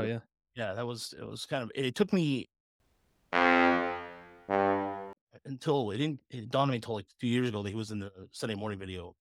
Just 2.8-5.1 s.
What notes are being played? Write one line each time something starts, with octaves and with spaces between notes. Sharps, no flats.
F2
G2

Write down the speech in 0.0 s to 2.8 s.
Yeah, yeah, that was it. Was kind of it took me